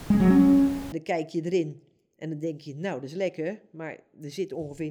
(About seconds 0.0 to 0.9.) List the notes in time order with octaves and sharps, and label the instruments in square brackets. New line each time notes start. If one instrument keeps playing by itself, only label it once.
[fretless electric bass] G#3
F#3
C#4